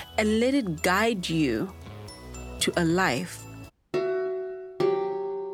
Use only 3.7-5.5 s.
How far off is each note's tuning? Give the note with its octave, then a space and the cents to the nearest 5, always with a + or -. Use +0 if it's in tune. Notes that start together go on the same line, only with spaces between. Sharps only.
F#4 +20 E5 +30
F#3 +0 G4 +0